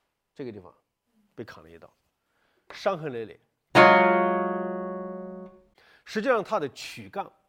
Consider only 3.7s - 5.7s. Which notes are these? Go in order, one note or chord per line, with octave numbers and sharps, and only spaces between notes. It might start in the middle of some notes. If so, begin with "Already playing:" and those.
F#3 G#3 F4 C#5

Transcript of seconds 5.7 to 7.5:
实际上，他的躯干、